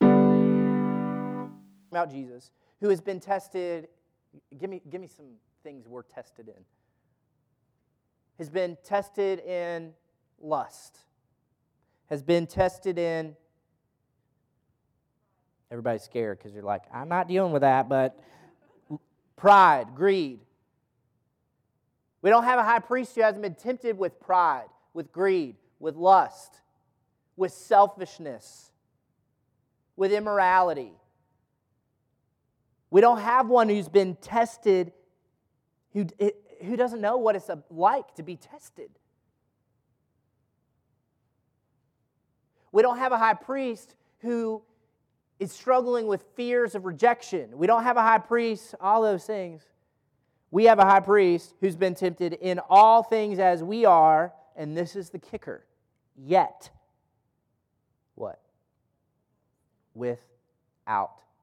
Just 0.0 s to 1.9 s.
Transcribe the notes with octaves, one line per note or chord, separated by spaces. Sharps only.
D3 G3 B3 D4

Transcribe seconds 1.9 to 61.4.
about Jesus, who has been tested. Give me, give me some things we're tested in. Has been tested in lust, has been tested in. Everybody's scared because you're like, I'm not dealing with that, but pride, greed, we don't have a high priest who hasn't been tempted with pride, with greed, with lust, with selfishness, with immorality. We don't have one who's been tested, who, eh, who doesn't know what it's like to be tested. We don't have a high priest who is struggling with fears of rejection. We don't have a high priest, all those things we have a high priest who's been tempted in all things as we are, and this is the kicker. Yet, what? Without